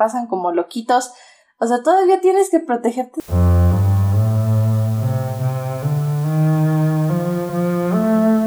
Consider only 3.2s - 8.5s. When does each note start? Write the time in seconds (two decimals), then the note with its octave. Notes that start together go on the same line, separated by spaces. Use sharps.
3.30 F2
3.71 G2
4.14 A2
4.98 C3
5.41 C3
5.82 D3
6.25 D#3
7.10 F3
7.51 F3
7.94 A3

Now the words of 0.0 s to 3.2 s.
pasan como loquitos. O sea, todavía tienes que protegerte